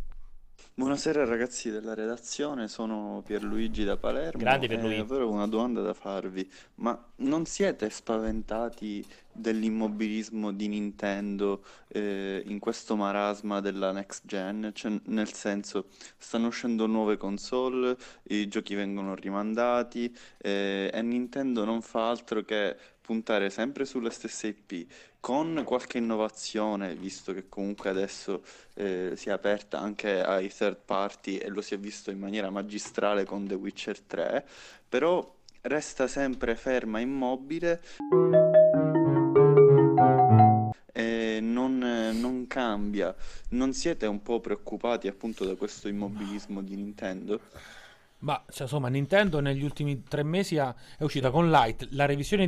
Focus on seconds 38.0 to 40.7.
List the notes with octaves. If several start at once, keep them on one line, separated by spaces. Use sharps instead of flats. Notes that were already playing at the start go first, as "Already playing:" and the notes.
Already playing: D4
E3 F#4
D#5
D#5
D#3 C#4
E4
C#3
E4
D3 G#4
G#4
C#3
E4
C3 F#5
F#5
A2
F#5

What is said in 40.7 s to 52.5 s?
e non, non cambia. Non siete un po' preoccupati appunto da questo immobilismo di Nintendo? Ma cioè, insomma, Nintendo negli ultimi tre mesi ha, è uscita con Lite, la revisione